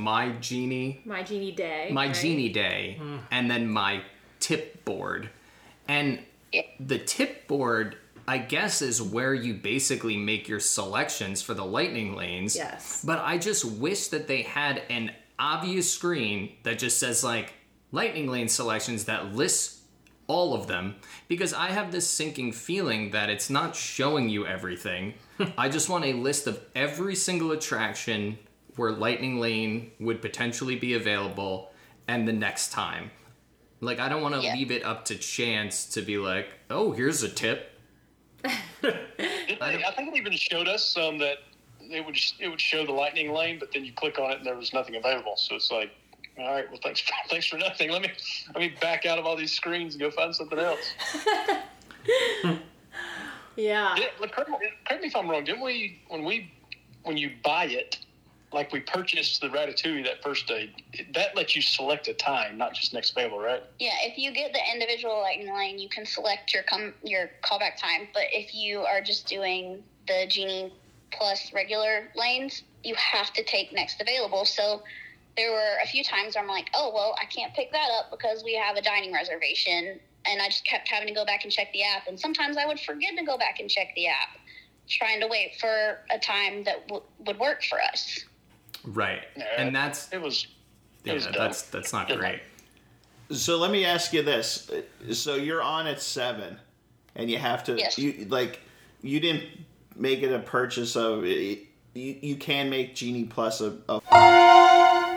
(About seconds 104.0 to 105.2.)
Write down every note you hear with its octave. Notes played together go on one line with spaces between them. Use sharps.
F4 F5 F#5 A#5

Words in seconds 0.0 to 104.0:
My genie, My genie day. my right? genie day, and then my tip board. And Yeah. the tip board, I guess, is where you basically make your selections for the lightning lanes. Yes. But I just wish that they had an obvious screen that just says like lightning lane selections that lists all of them because I have this sinking feeling that it's not showing you everything. I just want a list of every single attraction where lightning lane would potentially be available and the next time. Like I don't want to Yeah. leave it up to chance to be like, "Oh, here's a tip." I, I think it even showed us some that it would it would show the lightning lane, but then you click on it and there was nothing available. So it's like, all right, well, thanks for, thanks for nothing. Let me let me back out of all these screens and go find something else. Yeah. Yeah, look, correct, me- correct me if I'm wrong. Didn't we when we when you buy it, like we purchased the Ratatouille that first day, that lets you select a time, not just next available, right? Yeah, if you get the individual lightning lane, you can select your come your callback time. But if you are just doing the genie plus regular lanes, you have to take next available. So there were a few times where I'm like, oh well, I can't pick that up because we have a dining reservation, and I just kept having to go back and check the app. And sometimes I would forget to go back and check the app, trying to wait for a time that w- would work for us. Right. Yeah. And that's It was yeah, was that's that's not great. So let me ask you this: so you're on at seven, and you have to Yes. you like you didn't make it a purchase of you, you can make Genie Plus a, a